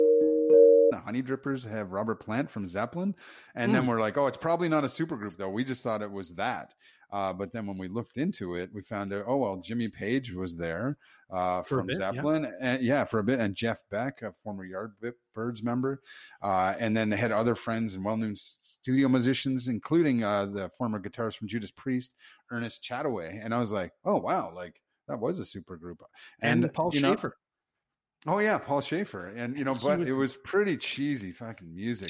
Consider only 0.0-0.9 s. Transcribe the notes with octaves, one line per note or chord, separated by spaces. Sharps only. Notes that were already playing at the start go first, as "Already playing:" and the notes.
Already playing: D#4 A#4 C#5
D#4
A#4 C#5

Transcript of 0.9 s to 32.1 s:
the Honey Drippers have Robert Plant from Zeppelin? And mm. then hmm. we're like, oh, it's probably not a supergroup, though. We just thought it was that. Uh, but then when we looked into it, we found out, oh, well, Jimmy Page was there uh, from bit, Zeppelin. Yeah. And yeah, for a bit. And Jeff Beck, a former Yardbirds member. Uh, and then they had other friends and well known studio musicians, including uh, the former guitarist from Judas Priest, Ernest Chataway. And I was like, oh, wow, like that was a super group. And, and Paul Shaffer. Oh yeah, Paul Shaffer, and you know, but was, it was pretty cheesy fucking music,